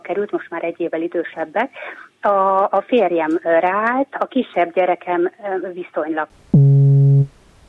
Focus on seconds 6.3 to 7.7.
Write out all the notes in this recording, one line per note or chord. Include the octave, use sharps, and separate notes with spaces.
C#3